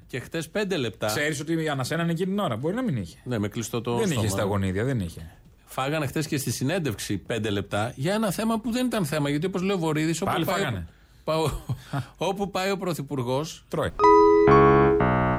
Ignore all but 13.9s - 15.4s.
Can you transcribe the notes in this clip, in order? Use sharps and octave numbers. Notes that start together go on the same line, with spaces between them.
E4 G#4 B5 D#6
C#2 C#6
B1